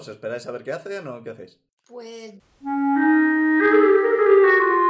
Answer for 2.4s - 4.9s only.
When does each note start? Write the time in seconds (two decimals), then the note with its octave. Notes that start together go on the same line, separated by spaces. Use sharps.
2.63 C#4
2.96 D#4
3.61 G#4
3.73 A4
3.83 G4
4.03 A#4
4.11 A4
4.19 G#4
4.26 G4
4.43 F#4
4.59 F4